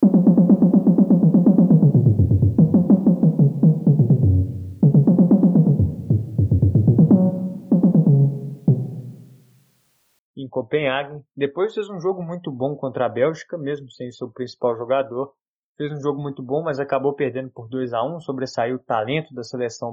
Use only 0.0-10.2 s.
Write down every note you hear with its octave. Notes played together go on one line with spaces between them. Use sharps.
F#3
F3
F3
F3
F#3
F3
F#3
F3
F#3
F3
D#3
F3
F#3
F3
D#3
C#3
A#2
G#2
F2
F#2
F#2
D#3
F3
F#3
F3
D#3
C#3
D#3
C#3
A#2
B2
F#2
C#3
C#3
F3
F3
F#3
F3
D#3
C#3
F2
G#2
F#2
F2
F#2
G#2
A#2
D#3
F#3
F3
F3
D#3
C#3
B2